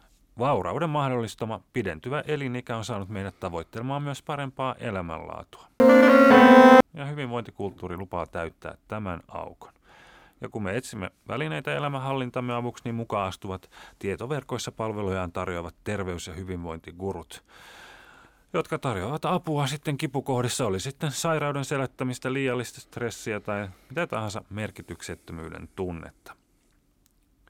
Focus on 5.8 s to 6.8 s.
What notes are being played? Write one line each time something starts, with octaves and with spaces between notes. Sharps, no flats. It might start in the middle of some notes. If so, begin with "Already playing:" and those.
Already playing: A#3 C4
D4
D4
C#4
A3 B3 C4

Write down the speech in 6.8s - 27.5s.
Ja hyvinvointikulttuuri lupaa täyttää tämän aukon. Ja kun me etsimme välineitä elämänhallintamme avuksi, niin mukaan astuvat tietoverkoissa palvelujaan tarjoavat terveys- ja hyvinvointigurut jotka tarjoavat apua sitten kipukohdissa, oli sitten sairauden selättämistä, liiallista stressiä tai mitä tahansa merkityksettömyyden tunnetta.